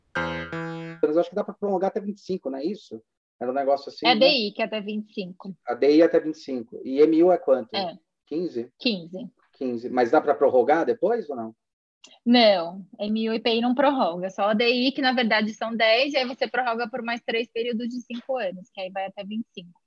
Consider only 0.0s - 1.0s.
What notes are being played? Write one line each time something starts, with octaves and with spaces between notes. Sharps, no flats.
E2 C5 F6 G6
E3